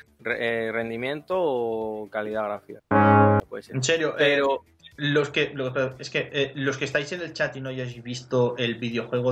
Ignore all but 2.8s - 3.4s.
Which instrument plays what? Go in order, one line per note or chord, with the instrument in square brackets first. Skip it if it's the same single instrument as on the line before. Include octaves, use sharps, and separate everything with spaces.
[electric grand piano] G#2 [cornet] C#4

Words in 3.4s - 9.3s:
Puede ser. En serio, eh, Pero. Los que, es que eh, los que estáis en el chat y no hayáis visto el videojuego